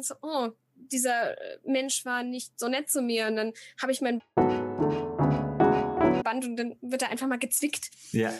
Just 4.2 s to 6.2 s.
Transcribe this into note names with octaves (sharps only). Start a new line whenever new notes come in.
G#2 F#3 B3 F#4 A4
E2 D3 A3
D2 C#3 G#3 B3
E2 C#3 E3 G#3 F#4
F#4
D3 F#3 B3 E4